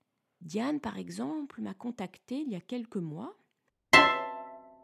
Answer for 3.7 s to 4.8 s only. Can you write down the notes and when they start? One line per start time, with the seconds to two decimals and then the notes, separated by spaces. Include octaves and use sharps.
3.93 E5 A5 C6